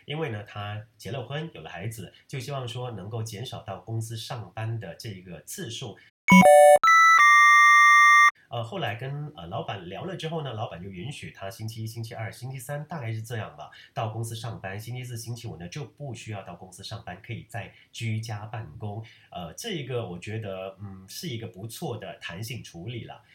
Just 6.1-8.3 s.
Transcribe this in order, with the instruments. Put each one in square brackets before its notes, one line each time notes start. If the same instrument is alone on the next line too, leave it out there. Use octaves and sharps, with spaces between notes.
[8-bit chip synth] F#3 B5 C#7
D5 F#5
E6 B6
D6 A#6 C7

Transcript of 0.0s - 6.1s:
因为呢，他结了婚，有了孩子，就希望说能够减少到公司上班的这个次数。